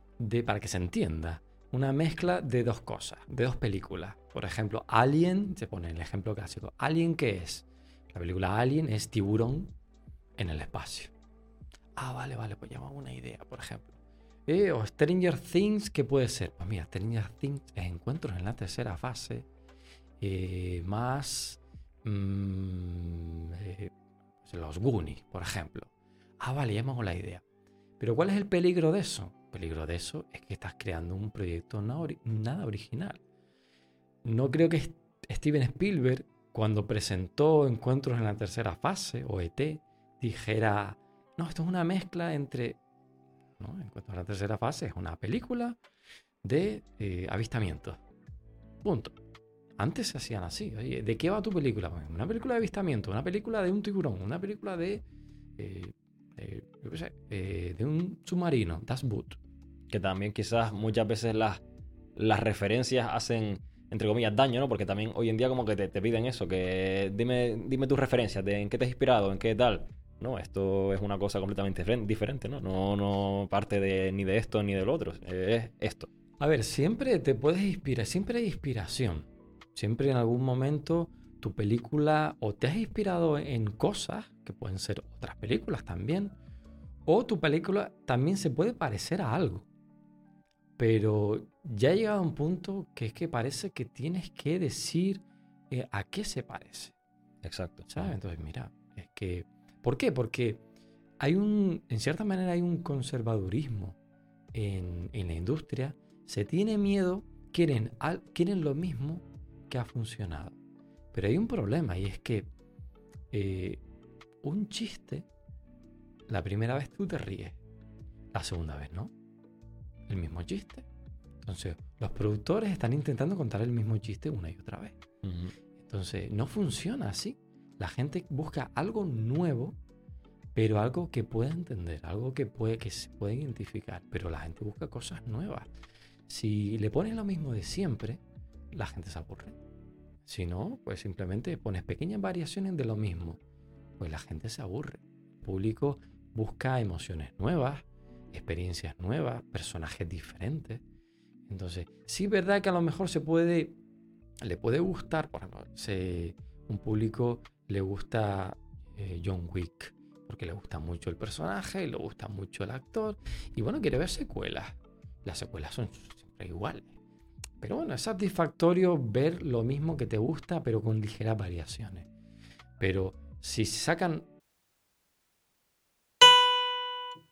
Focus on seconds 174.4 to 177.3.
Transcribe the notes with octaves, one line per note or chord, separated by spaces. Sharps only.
B4